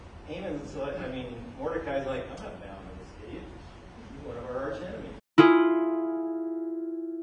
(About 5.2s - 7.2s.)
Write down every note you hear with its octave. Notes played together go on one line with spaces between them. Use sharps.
E4 F4 G#4